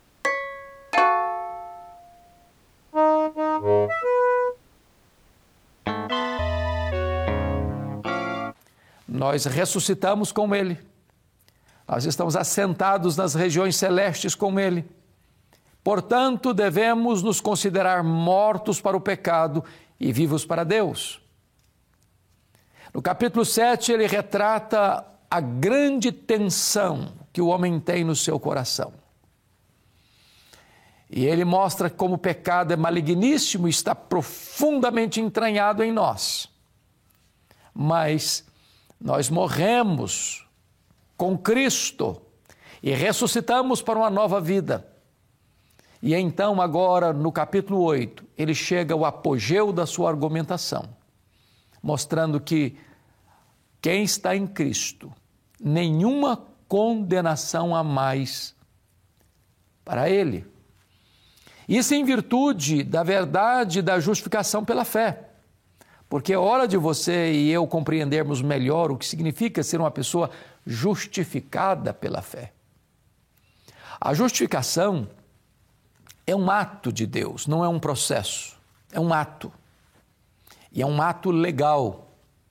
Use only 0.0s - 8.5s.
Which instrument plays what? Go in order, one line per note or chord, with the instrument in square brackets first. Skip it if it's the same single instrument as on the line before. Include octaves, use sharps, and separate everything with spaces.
[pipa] C#5 [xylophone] B6
[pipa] F#4 A4 [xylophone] F5 D#7
[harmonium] D#4
D#4
G#2
E5
B4
[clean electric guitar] G#2 A3
[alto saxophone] B3 [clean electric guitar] E5 C6 [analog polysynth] A5 B5 A6
[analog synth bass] E2 [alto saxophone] D#5
[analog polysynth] F#4 [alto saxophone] C#5
[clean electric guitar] G#2 [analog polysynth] C#3
[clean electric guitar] A2 C#4 [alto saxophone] F3 [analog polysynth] F5 D6